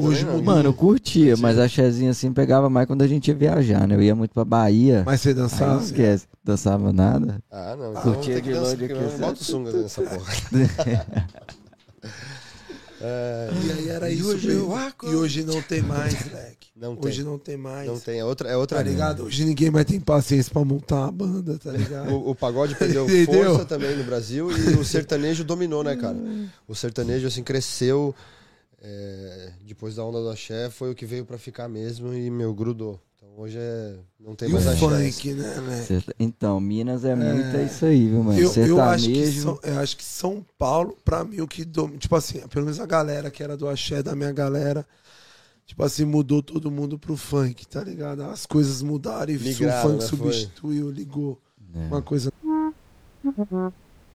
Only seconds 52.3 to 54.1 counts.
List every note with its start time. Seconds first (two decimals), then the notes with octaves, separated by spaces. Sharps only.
52.44 D#4
53.24 C#4
53.37 G#3
53.51 F#3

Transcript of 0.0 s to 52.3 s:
hoje também. Mano, eu curtia, mas a chezinha assim pegava mais quando a gente ia viajar, né? Eu ia muito pra Bahia. Mas você dançava? não esquece. Dançava nada. Ah, não. Então Curtia de longe aqui? Bota o sunga nessa porra. É, E aí era E isso hoje eu E acordo. hoje não tem mais, moleque. Não tem. Hoje não tem mais. não tem. É outra, é outra Tá ligado? Hoje ninguém mais tem paciência pra montar uma banda, tá ligado? O, o pagode perdeu Entendeu? força também no Brasil e o sertanejo dominou, né, cara? O sertanejo, assim, cresceu é, depois da onda do axé, foi o que veio pra ficar mesmo e, meu, grudou. Então hoje é, não tem E o mais axé. funk, né, né? Certa- Então, Minas é muito isso aí, viu, mano? Eu, eu, acho que. São, eu acho que São Paulo, pra mim, o que. dom- Tipo assim, pelo menos a galera que era do axé, da minha galera. Tipo assim, mudou todo mundo pro funk, tá ligado? As coisas mudaram e o funk né? Foi. substituiu, ligou É. uma coisa